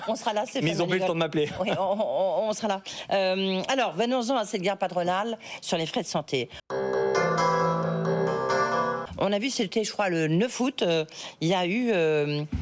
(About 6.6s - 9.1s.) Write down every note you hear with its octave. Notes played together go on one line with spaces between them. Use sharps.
C2
C2
A1 D4 F4
E3 C4 E4
A1
A1
C2
C3
C3 A#3 D4
E3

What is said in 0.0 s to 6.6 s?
On sera là, c'est Mais ils ont pris le temps de m'appeler. Oui, on, sera là. Euh, alors, venons-en à cette guerre patronale sur les frais de santé.